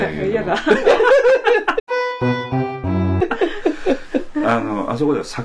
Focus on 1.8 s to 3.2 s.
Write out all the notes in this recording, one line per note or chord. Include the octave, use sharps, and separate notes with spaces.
B4
B2 B4
C3 G4
F#2 E4